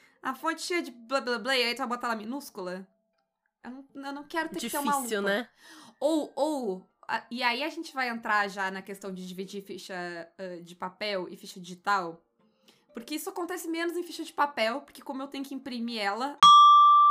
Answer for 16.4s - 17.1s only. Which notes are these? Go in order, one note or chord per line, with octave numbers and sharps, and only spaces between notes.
D6